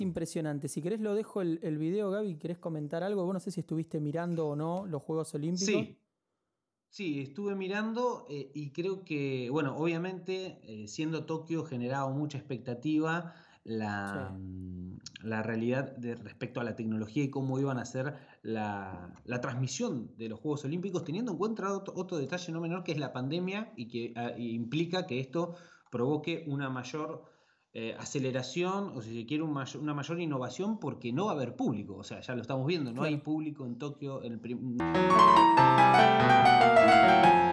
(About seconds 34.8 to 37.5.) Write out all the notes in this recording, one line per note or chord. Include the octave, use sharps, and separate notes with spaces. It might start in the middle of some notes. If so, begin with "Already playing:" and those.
Already playing: E2
F#3
C#6
A3 C6
B5
E3 A#5
C3 A5
G3 G#5
F#5
A3 G5
B2
G5
B2
F#5
A#3 F5
E5
A2
F#5
F5
F#3
G5
F2 G#5